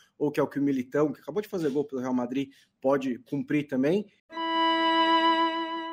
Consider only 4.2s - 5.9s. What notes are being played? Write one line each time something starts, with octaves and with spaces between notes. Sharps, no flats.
E4 B5